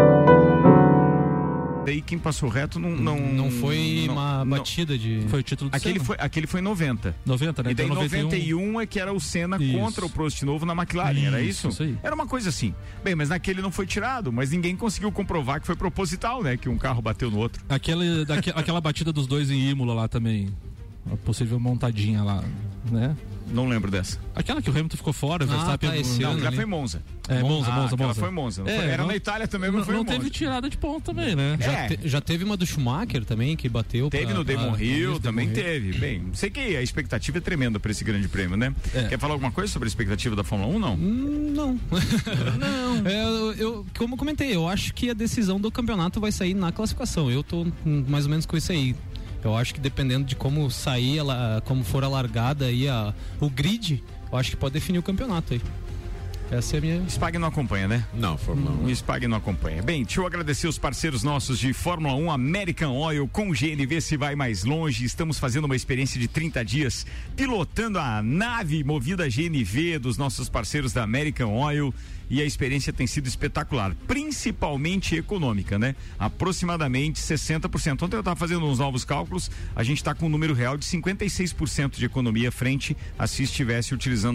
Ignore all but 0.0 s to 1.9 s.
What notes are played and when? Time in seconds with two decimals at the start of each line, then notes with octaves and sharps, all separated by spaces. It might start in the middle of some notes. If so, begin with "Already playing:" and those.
Already playing: E2 D3 F#3 C4 B4 D5
0.27 E2 B4
0.63 D3 F#3 C4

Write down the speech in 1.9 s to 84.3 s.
aí quem passou reto não. Não, Não foi não- uma não. batida de. Foi o título do Aquele Senna. foi, aquele foi em 90. 90, né? E daí Então, 91 é que era o Senna Isso. contra o Prost novo na McLaren, era isso? Isso, isso aí. Era uma coisa assim. Bem, mas naquele não foi tirado, mas ninguém conseguiu comprovar que foi proposital, né? Que um carro bateu no outro. Aquela, daque- aquela batida dos dois em Imola lá também. A possível montadinha lá, né? Não lembro dessa. Aquela que o Hamilton ficou fora, o Ah, Verstappen. tá, esse Não, ali. foi Monza. É, Monza, Ah, Monza, Monza. foi Monza. É, Era não- na Itália também, Não, mas foi não em Monza. teve tirada de ponto também, né? Já, É. te- já teve uma do Schumacher também, que bateu. Teve pra- no Damon pra- Hill, Damon também Hill. teve. Bem, sei que a expectativa é tremenda para esse grande prêmio, né? É. Quer falar alguma coisa sobre a expectativa da Fórmula 1? Não. Hum, Não. não. eu, eu- como comentei, eu acho que a decisão do campeonato vai sair na classificação. Eu tô mais ou menos com isso aí. Eu acho que dependendo de como sair, ela, como for a largada aí, a, o grid, eu acho que pode definir o campeonato aí. Essa é a minha. Spag não acompanha, né? Não, Fórmula 1. O Spag não acompanha. Bem, deixa eu agradecer os parceiros nossos de Fórmula 1, American Oil, com GNV se vai mais longe. Estamos fazendo uma experiência de 30 dias pilotando a nave movida GNV dos nossos parceiros da American Oil e a experiência tem sido espetacular, principalmente econômica, né? Aproximadamente 60%. Ontem eu estava fazendo uns novos cálculos, a gente está com um número real de 56% de economia frente a se estivesse utilizando